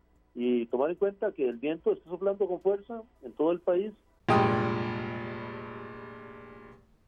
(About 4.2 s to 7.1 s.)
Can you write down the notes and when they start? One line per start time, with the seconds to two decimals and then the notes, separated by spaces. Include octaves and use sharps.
4.29 F1 G2 A#2 G#3 G5 D#6